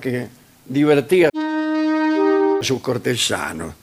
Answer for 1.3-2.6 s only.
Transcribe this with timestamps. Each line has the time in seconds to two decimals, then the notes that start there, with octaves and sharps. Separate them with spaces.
1.34 D#4
2.15 G4